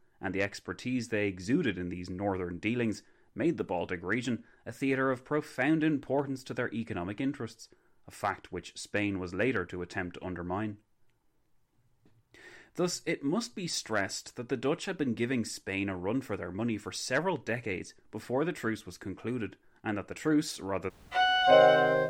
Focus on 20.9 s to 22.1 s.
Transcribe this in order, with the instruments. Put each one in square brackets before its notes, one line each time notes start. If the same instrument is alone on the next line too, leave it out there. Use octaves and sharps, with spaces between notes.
[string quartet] F#5
[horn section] C3 D#3 C5 [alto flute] C4 [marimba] C#5 D#5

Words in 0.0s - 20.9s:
and the expertise they exuded in these northern dealings made the Baltic region a theatre of profound importance to their economic interests, a fact which Spain was later to attempt to undermine. Thus, it must be stressed that the Dutch had been giving Spain a run for their money for several decades before the truce was concluded, and that the truce, rather